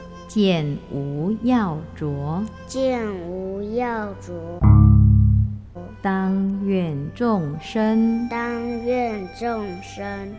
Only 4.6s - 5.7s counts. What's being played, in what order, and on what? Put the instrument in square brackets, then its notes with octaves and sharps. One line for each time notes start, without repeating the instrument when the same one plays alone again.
[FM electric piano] C#2 G#2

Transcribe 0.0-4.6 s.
见无要着，见无要着，